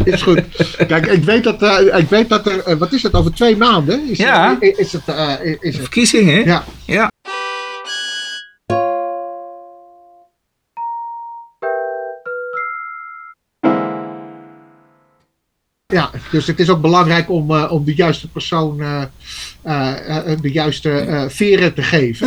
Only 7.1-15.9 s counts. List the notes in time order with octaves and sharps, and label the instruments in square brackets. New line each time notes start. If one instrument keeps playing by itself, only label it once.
[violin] G4 B4
F#6 G#6
[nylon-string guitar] F4 C#5
[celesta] A#5
G4 A#4 B4 E5 G5 G6
B4 F6
E6 F6 C7
[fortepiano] D3 E3 G#3 A#3 C4 E4